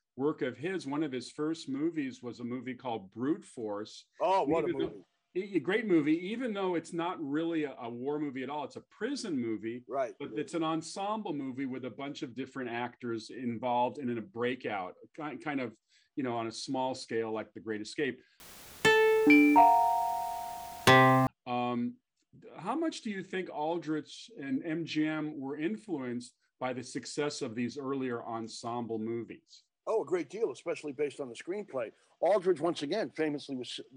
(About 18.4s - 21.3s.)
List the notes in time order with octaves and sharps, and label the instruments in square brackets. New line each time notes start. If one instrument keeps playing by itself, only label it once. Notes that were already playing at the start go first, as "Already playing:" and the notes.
[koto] A4
[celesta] D4 D7
F5 F#5 A#5
[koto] C3